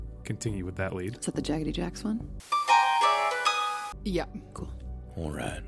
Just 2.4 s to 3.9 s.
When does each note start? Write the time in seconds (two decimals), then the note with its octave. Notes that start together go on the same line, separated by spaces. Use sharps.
2.52 D6
2.68 G5 G#5 A#5 C6
3.01 G#4 C#5 D5 E5
3.31 B4
3.45 G#5 D#6